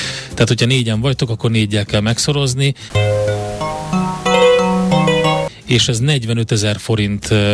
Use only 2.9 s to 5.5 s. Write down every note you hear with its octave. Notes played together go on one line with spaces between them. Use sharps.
G#2 C5
G#2
D#3
F#3
F#3 B4
C5
B4
F#3
D#3 C5
B4
D#3 C#5